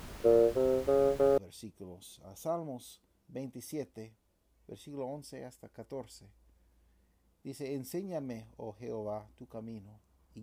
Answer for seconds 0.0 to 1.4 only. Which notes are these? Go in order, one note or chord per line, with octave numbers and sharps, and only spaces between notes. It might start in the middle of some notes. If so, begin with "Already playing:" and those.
A#2
C3
C#3
C#3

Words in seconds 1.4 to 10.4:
versículos. A Salmos 27, versículo 11 hasta 14. Dice, enséñame, oh Jehová, tu camino, y